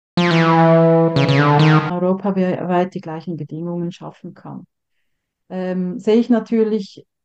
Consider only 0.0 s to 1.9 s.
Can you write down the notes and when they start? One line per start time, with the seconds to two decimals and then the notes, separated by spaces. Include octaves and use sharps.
0.17 F3
0.31 E3
1.16 C#3
1.29 C#3
1.39 D3
1.59 D#3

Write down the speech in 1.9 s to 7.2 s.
europaweit die gleichen Bedingungen schaffen kann. ähm, sehe ich natürlich,